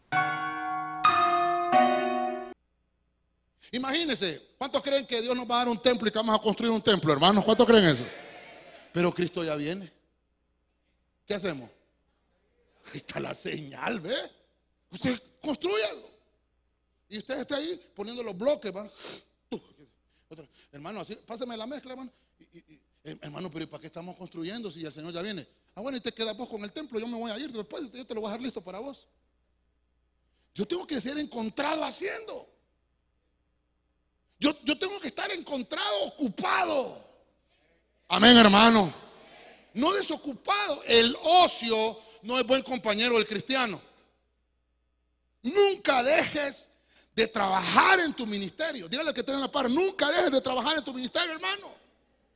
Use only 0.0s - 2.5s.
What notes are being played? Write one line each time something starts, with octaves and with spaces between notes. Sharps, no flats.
D#3 F#5 C#6
F4 D#6
B3 F#4 D#5 F#5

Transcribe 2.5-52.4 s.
Imagínense, ¿cuántos creen que Dios nos va a dar un templo y que vamos a construir un templo, hermanos? ¿Cuántos creen eso? Pero Cristo ya viene. ¿Qué hacemos? Ahí está la señal, ¿ve? Usted construyalo. Y usted está ahí poniendo los bloques, Hermano, así, pásame la mezcla, hermano. Eh, hermano, pero ¿y para qué estamos construyendo si el Señor ya viene? Ah, bueno, y te quedas vos con el templo, yo me voy a ir después, yo te lo voy a dejar listo para vos. Yo tengo que ser encontrado haciendo. Yo, yo tengo que estar encontrado ocupado. Amén, hermano. No desocupado. El ocio no es buen compañero del cristiano. Nunca dejes de trabajar en tu ministerio. Dígale que tiene la par. Nunca dejes de trabajar en tu ministerio, hermano.